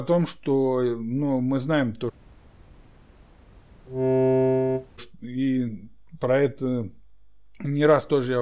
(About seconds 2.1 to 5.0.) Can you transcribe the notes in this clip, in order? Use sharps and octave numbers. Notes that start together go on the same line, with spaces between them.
C3